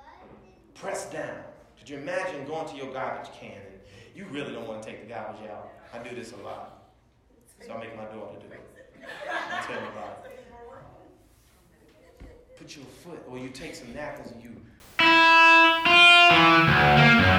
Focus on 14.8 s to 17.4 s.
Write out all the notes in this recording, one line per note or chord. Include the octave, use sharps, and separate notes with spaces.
E4
F4
E3
D2
A#3
F#2